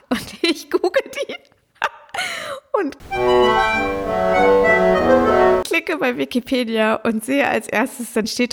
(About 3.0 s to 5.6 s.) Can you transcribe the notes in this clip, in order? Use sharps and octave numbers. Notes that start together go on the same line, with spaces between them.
B2 G5
B5
A3 B5
G5
G2
F#3 A3
G2 F#5
F#3 A3 E5
E2 D#5
C5
B2 F#3 A3 A4
F#4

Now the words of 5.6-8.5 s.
klicke bei Wikipedia und sehe als erstes, dann steht